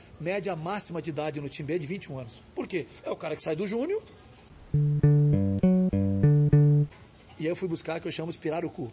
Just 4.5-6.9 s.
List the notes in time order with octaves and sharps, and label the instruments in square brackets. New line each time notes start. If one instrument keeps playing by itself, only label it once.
[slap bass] D3
D3
G2
F#3
G2
D3
D3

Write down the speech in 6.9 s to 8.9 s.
e aí eu fui buscar que eu chamo de pirarucu.